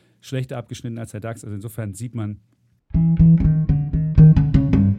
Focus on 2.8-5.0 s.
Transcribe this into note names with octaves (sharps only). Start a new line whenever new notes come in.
E3
E3
E3
D#3
D3
D#3
D#3
D3
C#3
G2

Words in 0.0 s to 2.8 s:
schlechter abgeschnitten als der DAX. Also insofern sieht man,